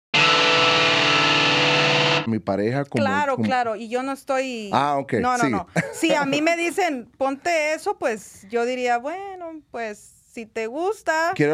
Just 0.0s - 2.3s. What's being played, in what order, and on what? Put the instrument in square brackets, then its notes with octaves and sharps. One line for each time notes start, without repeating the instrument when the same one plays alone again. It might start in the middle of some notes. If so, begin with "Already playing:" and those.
[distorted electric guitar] D3 E3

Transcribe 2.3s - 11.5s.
mi pareja como... claro, como- claro, y yo no estoy... Ah, ok, No, no, no. Si a mí me dicen, ponte eso, pues yo diría, bueno, pues si te gusta... Quiero